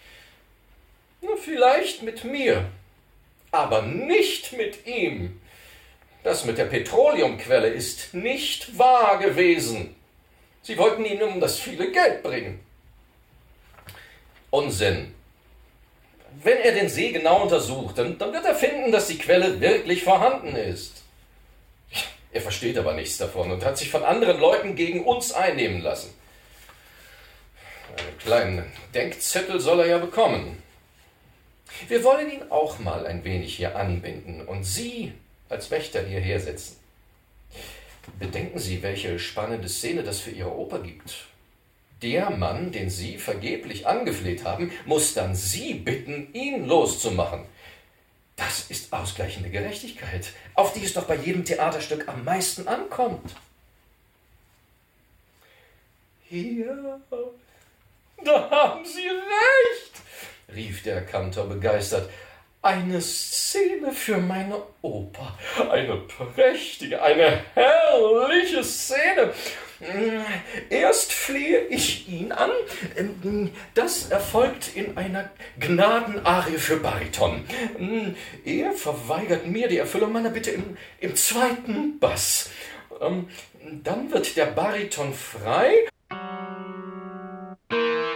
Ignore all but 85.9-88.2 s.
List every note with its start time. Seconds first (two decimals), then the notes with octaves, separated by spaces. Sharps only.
86.11 F#3 G3 F#4
87.72 E3 A#3 A#4 C6 G6